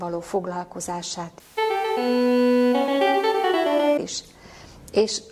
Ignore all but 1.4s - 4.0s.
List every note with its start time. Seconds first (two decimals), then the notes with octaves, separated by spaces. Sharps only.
1.58 A4
1.70 G4
1.84 A4
1.97 B3
2.74 C#4
2.88 C#4
3.01 G4
3.14 G4
3.24 A4
3.34 G4
3.44 F#4
3.53 E4
3.66 D4
3.79 D4